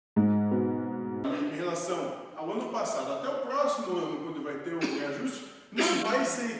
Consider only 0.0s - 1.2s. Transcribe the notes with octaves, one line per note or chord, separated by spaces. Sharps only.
G#2 G#3
B2 B3